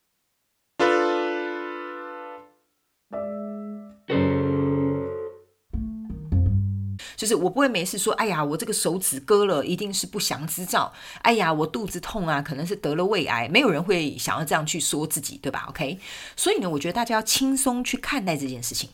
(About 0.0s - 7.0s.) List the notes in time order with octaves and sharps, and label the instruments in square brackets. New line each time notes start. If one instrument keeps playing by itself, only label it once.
[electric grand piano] D4 F4 A4 B4
[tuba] G#3 [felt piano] D5 E5
[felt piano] F#2 B4 [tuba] C#3 [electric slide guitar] F#4 A4 C5
[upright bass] A3
D#3
F2
G2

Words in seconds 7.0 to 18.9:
就是我不会没事说，哎呀，我这个手指割了，一定是不祥之兆。哎呀，我肚子痛啊，可能是得了胃癌。没有人会想要这样去说自己，对吧？OK，所以呢，我觉得大家要轻松去看待这件事情。